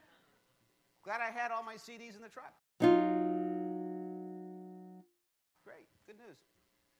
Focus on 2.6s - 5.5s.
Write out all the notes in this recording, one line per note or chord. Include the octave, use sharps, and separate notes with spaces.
F#3 D#4 F4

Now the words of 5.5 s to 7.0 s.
Great. Good news.